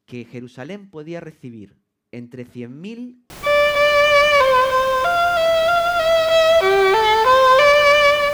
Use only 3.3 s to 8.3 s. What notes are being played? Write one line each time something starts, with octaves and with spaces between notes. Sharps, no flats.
D5
D5
C5
C5
F5
E5
F5
E5
E5
G4
A4
C5
D5